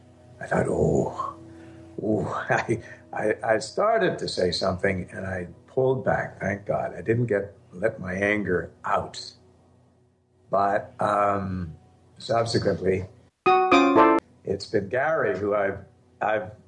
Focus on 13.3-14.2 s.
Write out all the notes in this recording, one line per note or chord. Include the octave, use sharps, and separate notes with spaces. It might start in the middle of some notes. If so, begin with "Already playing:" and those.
F#4 D#6
C#4 F4 C5 D6 D#6
E4 A4 C5 D5